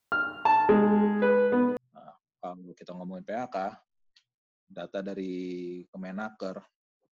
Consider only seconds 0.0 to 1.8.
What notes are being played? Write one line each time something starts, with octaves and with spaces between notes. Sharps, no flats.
F6
A5
G#3
B4
B3